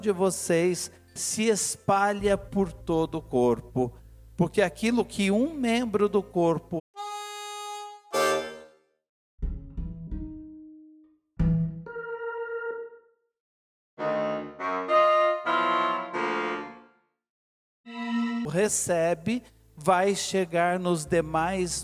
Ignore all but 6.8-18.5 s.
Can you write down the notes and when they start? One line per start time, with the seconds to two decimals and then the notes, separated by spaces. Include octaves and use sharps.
6.97 G#4
8.13 D#2 F4 G4 A4
9.42 C#3
9.77 E3
10.11 D#4
11.39 E3
11.86 A#4
13.99 D2 D#3
14.59 F#2
14.89 F4 D#5
15.45 B2 F3 F#3 E4 F4
16.13 D2 F3 A#3
17.84 A#3 B5 E6 A#6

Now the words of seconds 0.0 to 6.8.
de vocês se espalha por todo o corpo, porque aquilo que um membro do corpo